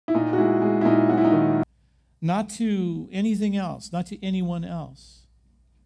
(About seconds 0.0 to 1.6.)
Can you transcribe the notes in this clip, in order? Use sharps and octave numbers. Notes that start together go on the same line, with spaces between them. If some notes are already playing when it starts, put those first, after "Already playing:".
E4
A#2 D#4
F#4
G#3 E4
G#3
E4
A#2 D#4
F#3 F#4
E4
D#4
D#3 E4